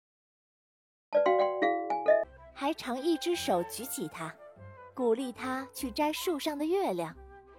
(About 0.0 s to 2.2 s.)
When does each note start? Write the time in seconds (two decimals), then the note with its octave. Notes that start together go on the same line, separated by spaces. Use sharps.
1.13 B4 D5 A5
1.26 F#4 F5 G5 C6
1.39 D5 F#5 G5 C6
1.62 E4 G#4 F5
1.90 G#5
2.06 A4 D#5 E5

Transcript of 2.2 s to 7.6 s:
还常一只手举起他。鼓励他去摘树上的月亮，